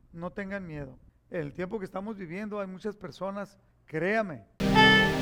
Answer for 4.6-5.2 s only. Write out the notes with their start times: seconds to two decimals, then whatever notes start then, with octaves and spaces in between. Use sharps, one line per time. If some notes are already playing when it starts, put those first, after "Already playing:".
Already playing: C3 D#3 G3
4.75 A4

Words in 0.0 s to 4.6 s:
no tengan miedo. El tiempo que estamos viviendo hay muchas personas Créame,